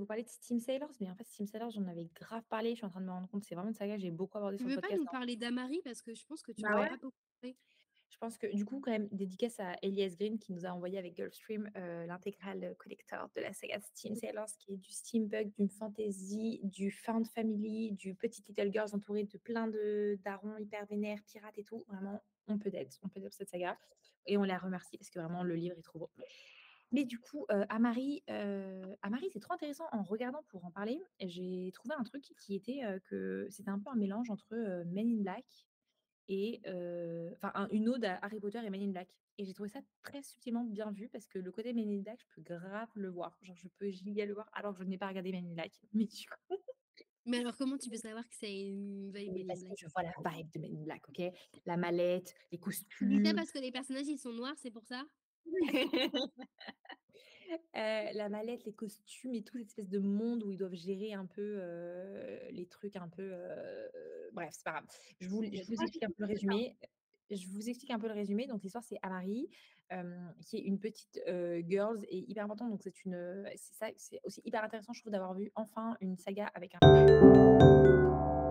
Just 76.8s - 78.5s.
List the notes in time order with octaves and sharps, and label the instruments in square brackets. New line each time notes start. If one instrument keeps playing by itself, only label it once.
[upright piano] D2 [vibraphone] G4
[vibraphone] A4
[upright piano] C3 G3
[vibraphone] A4
[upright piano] D2 [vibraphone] G4
[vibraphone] F#4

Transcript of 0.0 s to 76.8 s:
vous parler de Steam Sailors, mais en fait, Steam Sailors, j'en avais grave parlé. Je suis en train de me rendre compte, c'est vraiment une saga que j'ai beaucoup abordé tu sur le veux pas podcast. nous parler d'Amari? Parce que je pense que tu Bah en as ouais. pas beaucoup parlé. Je pense que du coup, quand même, dédicace à Elias Green qui nous a envoyé avec Gulfstream euh, l'intégrale collector de la saga Steam Sailors, qui est du steampunk, d'une fantasy, du found family, du petit Little Girls entouré de plein de darons hyper vénères, pirates et tout. Vraiment, on peut d'être, on peut d'être cette saga. Et on la remercie parce que vraiment, le livre est trop beau. Mais du coup, euh, Amari, euh, Amari c'est trop intéressant en regardant pour en parler. J'ai trouvé un truc qui était euh, que c'était un peu un mélange entre euh, Men in Black et euh, enfin un- une ode à Harry Potter et Men in Black. Et j'ai trouvé ça très subtilement bien vu parce que le côté Men in Black, je peux grave le voir. Genre, je peux giga le voir alors que je n'ai pas regardé Men in Black. Mais du coup, Mais alors, comment tu peux savoir que c'est une vibe Men parce que Black je vois la vibe de Men in Black, ok? La mallette, les costumes. parce que les personnages, ils sont noirs, c'est pour ça? Euh, la mallette, les costumes et tout, cette espèce de monde où ils doivent gérer un peu euh, les trucs un peu. euh, bref, c'est pas grave. Je vous, je vous explique un peu le résumé. Je vous explique un peu le résumé. Donc, l'histoire, c'est Amari, euh, qui est une petite euh, girls et hyper importante. Donc, c'est une. C'est ça, c'est aussi hyper intéressant, je trouve, d'avoir vu enfin une saga avec un